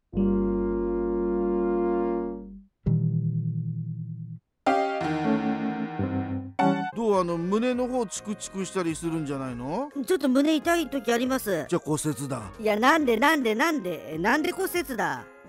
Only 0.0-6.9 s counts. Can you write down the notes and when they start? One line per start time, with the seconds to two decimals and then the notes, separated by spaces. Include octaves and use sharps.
0.14 G1 G3 A#3 C#4 F4
2.86 A#2 D#3 E3 G3
4.66 C#4 G4 D#5 F5
5.01 E2 D#3
5.25 A3 C#4
5.99 G2 C4
6.59 E3 G3 C#4 F#5 A5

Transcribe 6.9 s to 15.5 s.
どうあの胸の方チクチクしたりするんじゃないの？ちょっと胸痛い時あります。じゃあ骨折だ。いやなんでなんでなんでえなんで骨折だ？